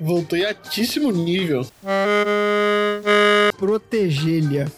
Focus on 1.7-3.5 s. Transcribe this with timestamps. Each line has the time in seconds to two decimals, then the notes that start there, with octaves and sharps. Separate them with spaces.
1.85 G3
2.05 G#3
2.25 G#3
3.05 G#3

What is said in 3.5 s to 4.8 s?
protegê-la.